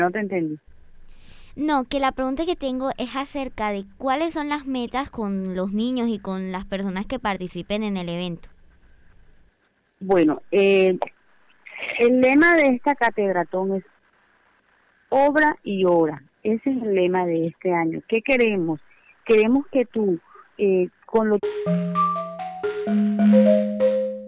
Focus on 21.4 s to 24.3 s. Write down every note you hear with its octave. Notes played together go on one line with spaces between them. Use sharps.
G#4
F3
D6
E5
F#5
G#4
G#3
G#3
C5
D#5
C5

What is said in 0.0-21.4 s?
no te entendí. No, que la pregunta que tengo es acerca de cuáles son las metas con los niños y con las personas que participen en el evento. Bueno, eh, el lema de esta catedratón es obra y hora. Ese es el lema de este año. ¿Qué queremos? Queremos que tú, eh, con lo